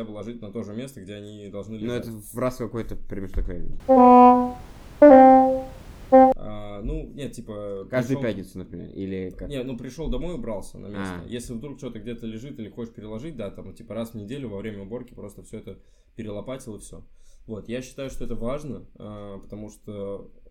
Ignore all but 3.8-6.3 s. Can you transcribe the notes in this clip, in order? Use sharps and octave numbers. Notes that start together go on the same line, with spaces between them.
C4
B3
D4
C4
C4